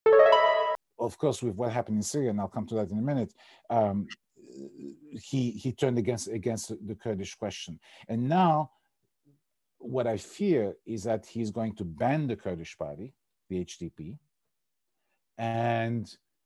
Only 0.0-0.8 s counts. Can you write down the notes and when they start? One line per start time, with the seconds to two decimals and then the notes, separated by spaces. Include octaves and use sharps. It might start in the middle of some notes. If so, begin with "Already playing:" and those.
0.06 A4
0.13 C#5
0.19 D#5
0.26 E5
0.32 B5